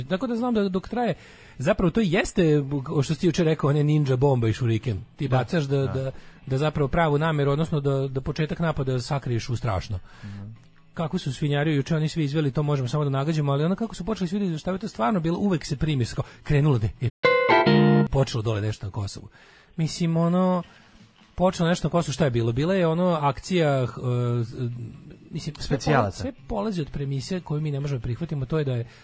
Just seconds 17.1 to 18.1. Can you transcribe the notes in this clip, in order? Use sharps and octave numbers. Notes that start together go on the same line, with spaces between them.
B4 C5
E4 F4 G4 A4 C5
D3 G#3 F4 A#4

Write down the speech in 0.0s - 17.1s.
Tako da znam da dok traje zapravo to jeste što si juče rekao one ninja bomba i šuriken ti bacaš da, da, da zapravo pravu nameru odnosno da, da početak napada sakriješ u strašno. Kako su svinjari juče oni svi izveli to možemo samo da nagađamo ali ono kako su počeli svi da izveštavaju to stvarno bilo uvek se primi kao krenulo da je